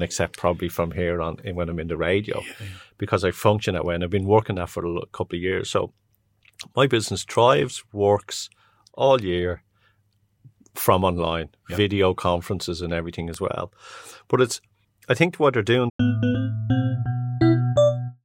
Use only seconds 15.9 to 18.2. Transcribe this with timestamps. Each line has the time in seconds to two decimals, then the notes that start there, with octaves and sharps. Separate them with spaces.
15.99 A2 B3
16.23 B3
16.34 A2 C4
16.70 B2 C4
17.06 B2
17.41 B2 E4
17.76 B2 D5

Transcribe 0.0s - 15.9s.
except probably from here on eh, when I'm in the radio because I function that way and I've been working that for a couple of years. So my business thrives, works all year from online, Yeah. video conferences and everything as well. But it's I think what they're doing